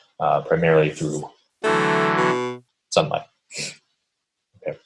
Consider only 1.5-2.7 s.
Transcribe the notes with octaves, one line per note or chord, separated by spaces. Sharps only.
D3 E3 F#3 A3
B2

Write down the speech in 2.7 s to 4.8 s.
sunlight. Okay.